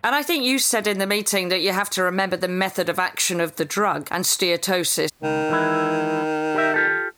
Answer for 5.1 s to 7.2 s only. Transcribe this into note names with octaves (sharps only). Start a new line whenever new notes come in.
C#2 D#3
E3 G#3 E4
G4 A#4 E5
F4 G4 A4